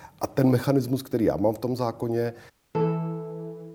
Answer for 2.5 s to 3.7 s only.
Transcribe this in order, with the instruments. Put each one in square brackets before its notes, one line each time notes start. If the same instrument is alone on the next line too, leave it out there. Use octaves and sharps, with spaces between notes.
[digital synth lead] E3 [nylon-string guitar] A4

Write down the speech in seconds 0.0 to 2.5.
a ten mechanismus, který já mám v tom zákoně,